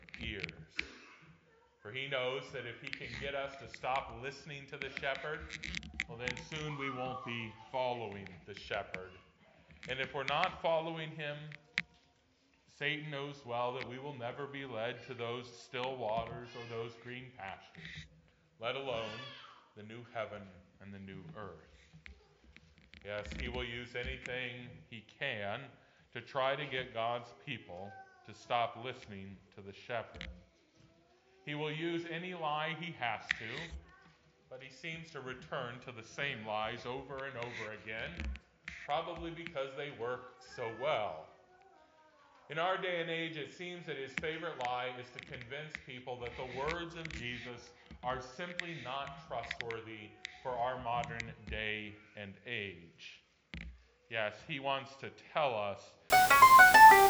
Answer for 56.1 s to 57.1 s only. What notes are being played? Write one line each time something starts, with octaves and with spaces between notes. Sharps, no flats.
F#5
C#4
C6
F#5
A5
G4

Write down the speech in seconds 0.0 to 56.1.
ears. For he knows that if he can get us to stop listening to the shepherd, well, then soon we won't be following the shepherd. And if we're not following him, Satan knows well that we will never be led to those still waters or those green pastures, let alone the new heaven and the new earth. Yes, he will use anything he can to try to get God's people to stop listening to the shepherd. He will use any lie he has to, but he seems to return to the same lies over and over again, probably because they work so well. In our day and age, it seems that his favorite lie is to convince people that the words of Jesus are simply not trustworthy for our modern day and age. Yes, he wants to tell us